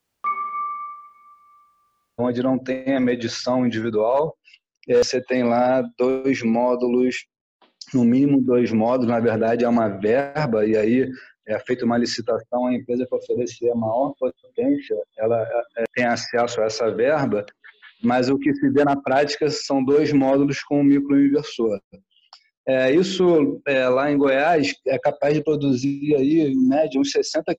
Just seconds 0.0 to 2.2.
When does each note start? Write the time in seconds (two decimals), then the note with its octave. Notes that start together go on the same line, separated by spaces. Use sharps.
0.24 D6 C#7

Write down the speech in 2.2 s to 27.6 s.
onde não tem a medição individual, é, você tem lá dois módulos, no mínimo dois módulos, na verdade é uma verba, e aí é feita uma licitação, a empresa que oferecer a maior potência, ela é, tem acesso a essa verba, mas o que se vê na prática são dois módulos com um microinversor. É, isso é, lá em Goiás é capaz de produzir aí, em média uns 60